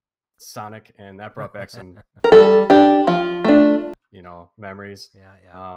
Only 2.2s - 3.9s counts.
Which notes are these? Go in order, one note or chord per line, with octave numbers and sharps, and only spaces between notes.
A#4
G3 A4
D4 G4
F3 F4
A3 D4